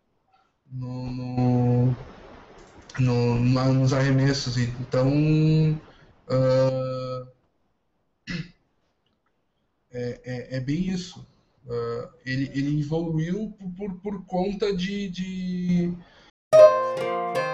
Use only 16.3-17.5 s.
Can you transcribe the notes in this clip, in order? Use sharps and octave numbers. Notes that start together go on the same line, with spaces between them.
D#5
A#2 C5
F3 A#3
D#3 C5